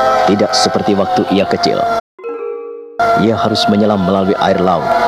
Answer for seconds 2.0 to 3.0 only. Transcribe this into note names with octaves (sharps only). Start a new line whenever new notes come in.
F#4
A#4
D4
A4
G#4